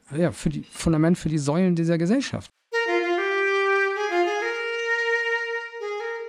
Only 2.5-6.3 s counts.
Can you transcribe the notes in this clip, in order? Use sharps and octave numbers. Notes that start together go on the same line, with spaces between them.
A#4
F4
F4
G4
G#4
F4
G#4
A#4
G#4
A#4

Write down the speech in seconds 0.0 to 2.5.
ja, für die Fundament für die Säulen dieser Gesellschaft.